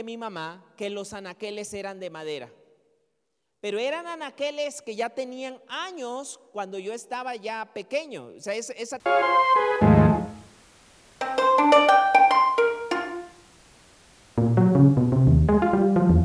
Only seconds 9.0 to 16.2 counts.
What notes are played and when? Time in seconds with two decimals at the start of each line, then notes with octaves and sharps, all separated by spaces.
9.06 F4 G#4 C#5 F5
9.22 C5 C6
9.56 G#4 B4
9.81 D#2 G#2 F3 G#3 A3
11.21 C4
11.38 C5
11.58 D4
11.72 D5
11.88 G5
12.14 G5
12.31 C6
12.58 A#4
12.91 F4
14.38 A#2
14.57 F#3
14.75 C#3
14.97 B2
15.12 C3
15.27 D#2
15.49 G#3
15.62 F4
15.73 G3
15.96 F3
16.09 E2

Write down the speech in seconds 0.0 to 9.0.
mi mamá que los anaqueles eran de madera. Pero eran anaqueles que ya tenían años cuando yo estaba ya pequeño. O sea, esa